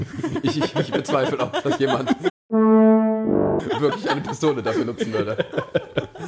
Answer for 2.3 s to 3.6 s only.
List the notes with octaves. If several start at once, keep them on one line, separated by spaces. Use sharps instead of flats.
A3
G1 D2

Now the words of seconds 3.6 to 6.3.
wirklich eine Pistole dafür nutzen würde.